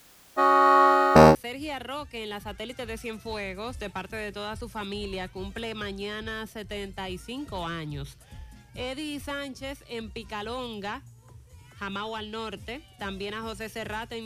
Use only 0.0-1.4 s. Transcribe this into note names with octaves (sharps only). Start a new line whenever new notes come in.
C#4 F#4 D#5
D#2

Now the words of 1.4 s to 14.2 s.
Sergio Roque en la satélite de Cienfuegos, de parte de toda su familia, cumple mañana 75 años. Eddie Sánchez en Picalonga, Jamao al norte. También a José Serrata en